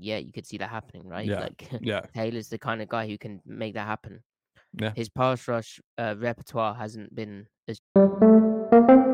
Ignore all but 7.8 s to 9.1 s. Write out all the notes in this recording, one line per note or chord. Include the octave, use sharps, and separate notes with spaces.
G3
A3
A#3
C4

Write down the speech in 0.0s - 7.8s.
yeah, you could see that happening, right? Yeah. Like yeah. Taylor's the kind of guy who can make that happen. Yeah. His pass rush uh, repertoire hasn't been as